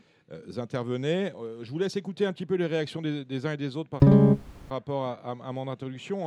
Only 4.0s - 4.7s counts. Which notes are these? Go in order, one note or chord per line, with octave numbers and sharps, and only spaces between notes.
C#3 G3 G#3